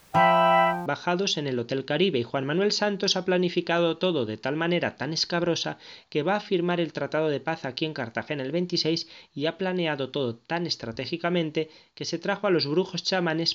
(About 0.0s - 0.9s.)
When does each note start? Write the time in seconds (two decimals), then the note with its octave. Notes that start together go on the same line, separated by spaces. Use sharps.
0.15 F3 E5 G5 B5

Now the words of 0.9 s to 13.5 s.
bajados en el Hotel Caribe y Juan Manuel Santos ha planificado todo de tal manera tan escabrosa que va a firmar el Tratado de Paz aquí en Cartagena el 26 y ha planeado todo tan estratégicamente que se trajo a los brujos chamanes